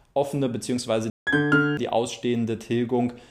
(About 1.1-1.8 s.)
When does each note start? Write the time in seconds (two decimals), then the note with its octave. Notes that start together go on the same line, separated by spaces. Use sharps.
1.27 G#6
1.33 D3 G6
1.52 D3 F6